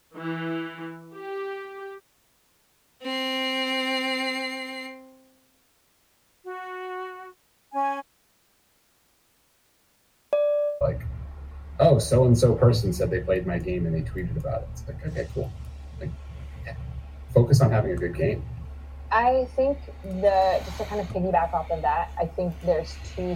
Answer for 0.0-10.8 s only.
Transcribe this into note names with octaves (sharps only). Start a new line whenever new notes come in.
E3
G4
C4 C7
F#4
C#4 G#5
D5